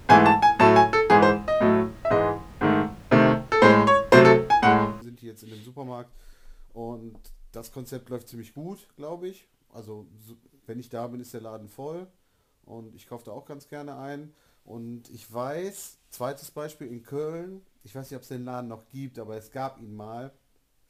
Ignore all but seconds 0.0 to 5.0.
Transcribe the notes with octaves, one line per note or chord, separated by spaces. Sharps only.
G#2 E3 A3 G#5
A5
G#5
A2 F#3 A3 A5
G#5
A4
G#2 E3 G#3 G#4
C5
D#5
A2 F#3 A3
E5
G#2 E3 G#3 D#5
G#2 D#3 A3
C3 D#3 A3
A4
A2 G#3 C5
C#5
C3 F#3 A3 C5
A4
G#5
A2 G#3 F#5